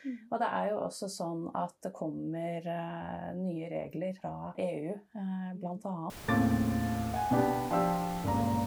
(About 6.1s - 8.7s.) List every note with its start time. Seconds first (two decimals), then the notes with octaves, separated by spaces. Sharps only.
6.28 D#2 A2 C#3 C4 D6 A6
7.14 F#5 G#5
7.31 B2 B3 D4 G4
7.71 F3 D4 G4 E6
8.24 G1 C#2 A#2 A#5